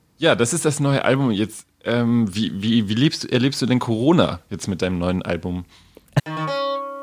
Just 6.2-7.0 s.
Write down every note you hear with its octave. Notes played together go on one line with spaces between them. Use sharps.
D#3
D#3
C#4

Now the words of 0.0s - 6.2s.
Ja, das ist das neue Album. Jetzt, ähm, wie, wie, wie lebst, erlebst du denn Corona jetzt mit deinem neuen Album?